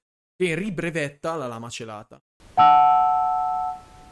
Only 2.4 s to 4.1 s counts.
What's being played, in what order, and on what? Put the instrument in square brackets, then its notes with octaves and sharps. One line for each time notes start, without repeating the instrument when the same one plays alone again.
[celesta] F#5 A5 E6